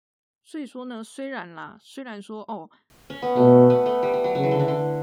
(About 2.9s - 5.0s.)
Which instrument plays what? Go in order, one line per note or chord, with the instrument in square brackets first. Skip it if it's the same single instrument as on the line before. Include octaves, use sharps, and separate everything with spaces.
[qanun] C#4
B3
[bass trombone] B2 [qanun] A3
[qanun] B3
A3
G3
G3
F#3
[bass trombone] C#3 [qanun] F#3
[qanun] E3
D3
E3
D3